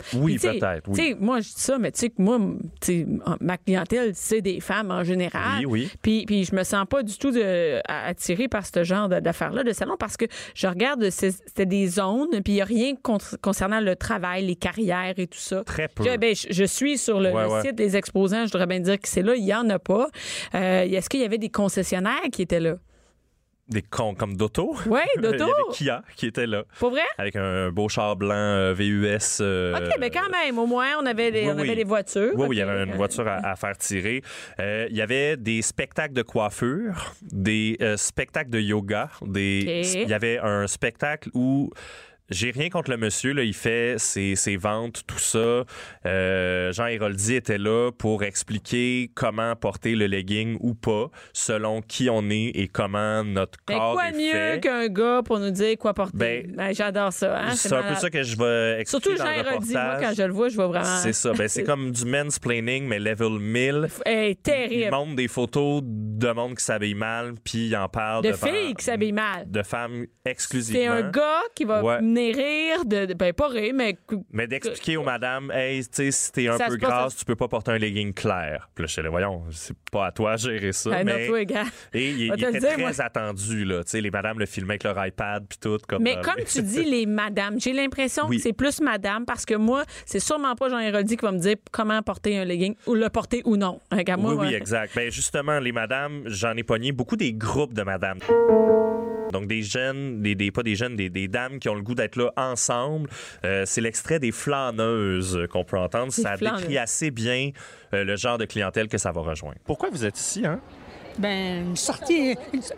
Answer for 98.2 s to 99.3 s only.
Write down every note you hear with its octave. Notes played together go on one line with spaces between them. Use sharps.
A#3
A3
A3